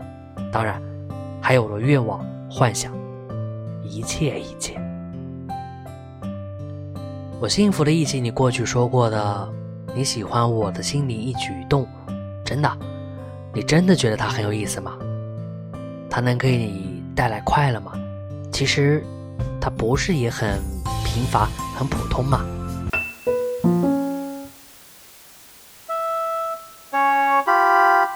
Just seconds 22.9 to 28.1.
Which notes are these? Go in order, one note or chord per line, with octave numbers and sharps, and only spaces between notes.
E7
B4
F3
C#4
E5
C#4 C#5
F4 G4 B5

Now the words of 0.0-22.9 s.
当然，还有我的愿望、幻想，一切一切。我幸福的忆起你过去说过的，你喜欢我的心灵一举一动，真的，你真的觉得它很有意思吗？它能给你带来快乐吗？其实，它不是也很平凡、很普通吗？